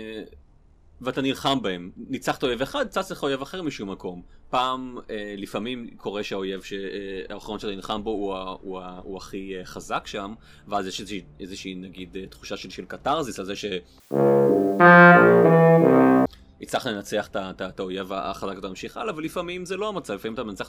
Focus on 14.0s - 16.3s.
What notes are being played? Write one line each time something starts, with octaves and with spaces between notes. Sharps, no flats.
C#2
G2
F3
A#1
E3
C2